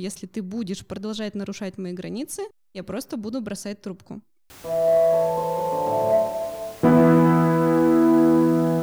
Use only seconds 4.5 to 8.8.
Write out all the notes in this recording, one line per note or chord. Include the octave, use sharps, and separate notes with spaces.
E3
C#5
A4
C5
F#3
D3
A2
E3 B3 E4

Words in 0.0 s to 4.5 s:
если ты будешь продолжать нарушать мои границы, я просто буду бросать трубку